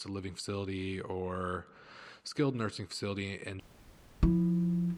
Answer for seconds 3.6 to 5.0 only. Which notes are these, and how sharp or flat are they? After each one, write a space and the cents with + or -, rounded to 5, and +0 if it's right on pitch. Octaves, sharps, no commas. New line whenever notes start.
F3 +0 E4 +0